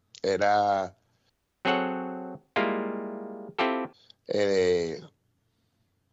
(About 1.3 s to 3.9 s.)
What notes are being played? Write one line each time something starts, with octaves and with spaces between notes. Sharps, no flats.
F#3 C4 G#4 A4 C#5 F#5
G3 G#3 A#3 E4 F4
C4 E4 F4 G4 A4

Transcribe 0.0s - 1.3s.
Era...